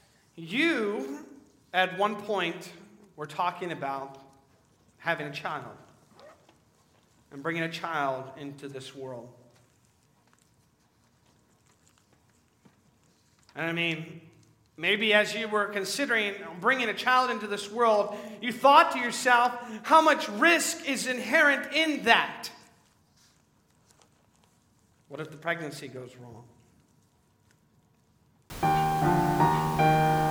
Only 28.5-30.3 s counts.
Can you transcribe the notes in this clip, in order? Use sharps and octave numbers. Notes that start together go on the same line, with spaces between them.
D#2 G5
D3 F3
D#2 A#5
D#3 G5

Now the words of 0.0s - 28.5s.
You, at one point, were talking about having a child and bringing a child into this world. And I mean, maybe as you were considering bringing a child into this world, you thought to yourself, how much risk is inherent in that? What if the pregnancy goes wrong?